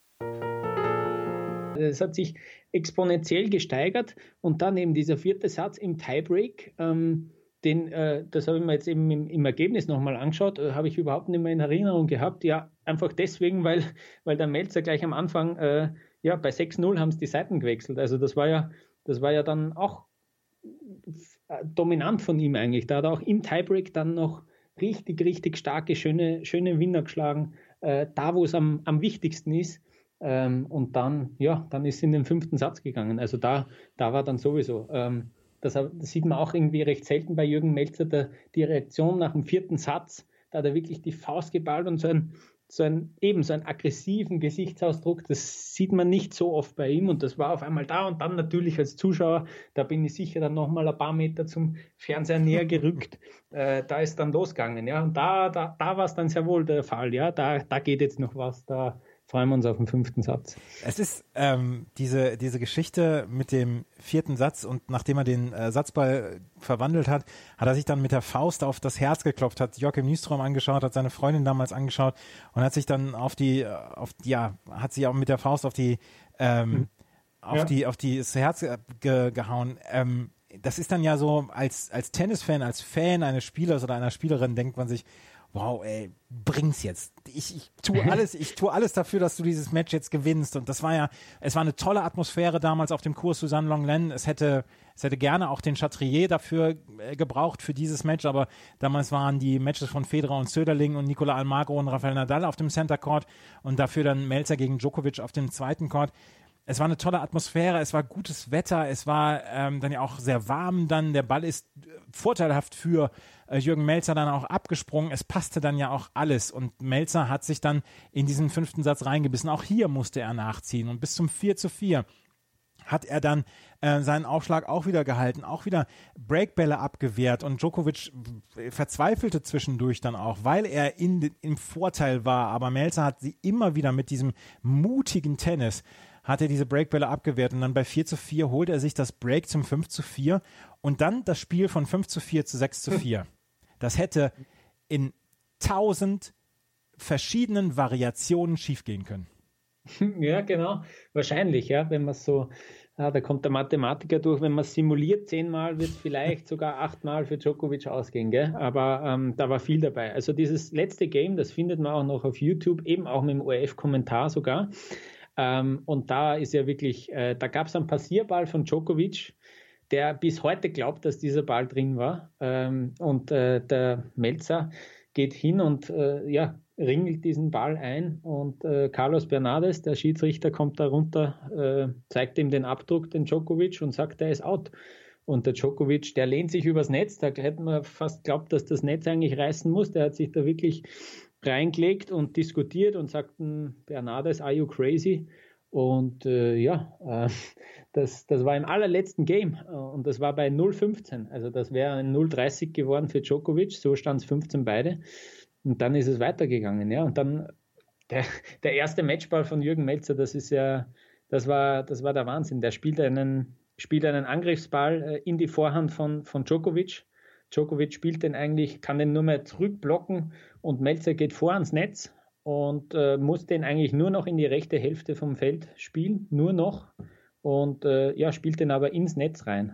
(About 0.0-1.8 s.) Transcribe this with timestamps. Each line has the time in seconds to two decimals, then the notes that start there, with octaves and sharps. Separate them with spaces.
0.20 A#2 A#4
0.42 A#2 A#4
0.63 F3 A4
0.77 G#4
0.84 A#2 A4
1.05 A#2
1.26 F3
1.48 F3